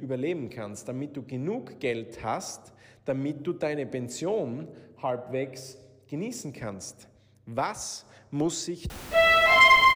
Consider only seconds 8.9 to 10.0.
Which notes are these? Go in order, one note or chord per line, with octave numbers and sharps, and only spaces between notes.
E5
C6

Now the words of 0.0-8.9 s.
überleben kannst, damit du genug Geld hast, damit du deine Pension halbwegs genießen kannst. Was muss sich